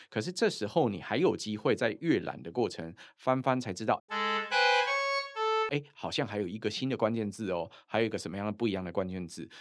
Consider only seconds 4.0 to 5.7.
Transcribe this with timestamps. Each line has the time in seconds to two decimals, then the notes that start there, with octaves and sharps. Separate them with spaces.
4.10 G#3 A4
4.51 B4 C5 G5 G#5 F#6
4.86 C#5 C#6
5.35 A4